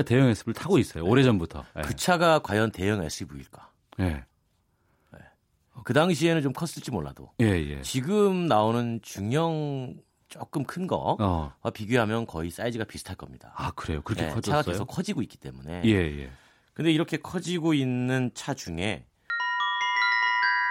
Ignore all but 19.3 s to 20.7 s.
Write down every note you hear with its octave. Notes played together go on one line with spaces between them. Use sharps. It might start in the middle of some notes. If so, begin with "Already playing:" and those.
Already playing: F6 A#6
B5
D6
B5 C7
B6
F6
A#6
B5 A#6
G6 G#6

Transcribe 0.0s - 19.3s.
대형 SUV를 타고 있어요. 오래전부터. 예. 그 차가 과연 대형 SUV일까? 예. 그 당시에는 좀 컸을지 몰라도 예, 예. 지금 나오는 중형 조금 큰 거와 어. 비교하면 거의 사이즈가 비슷할 겁니다. 아, 그래요? 그렇게 네, 커졌어요? 차가 계속 커지고 있기 때문에. 예, 예. 근데 이렇게 커지고 있는 차 중에